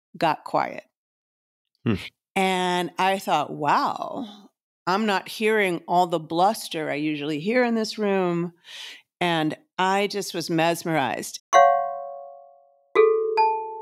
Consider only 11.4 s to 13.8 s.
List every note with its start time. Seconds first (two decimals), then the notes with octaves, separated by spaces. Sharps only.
11.53 C#5 F5 F#5 C6 C#6
12.95 F#4 G#4 A4
13.37 A5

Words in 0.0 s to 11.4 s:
got quiet. Hmm. And I thought, wow, I'm not hearing all the bluster I usually hear in this room. And I just was mesmerized.